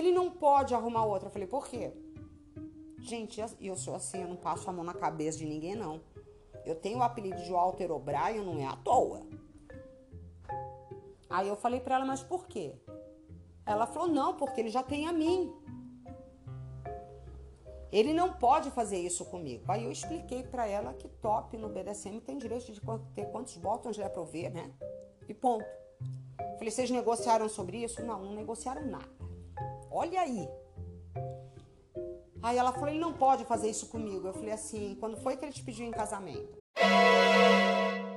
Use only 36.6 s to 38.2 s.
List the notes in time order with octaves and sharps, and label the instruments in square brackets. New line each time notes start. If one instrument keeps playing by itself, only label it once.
[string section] G3 A#4 B4 C#5 E5 F5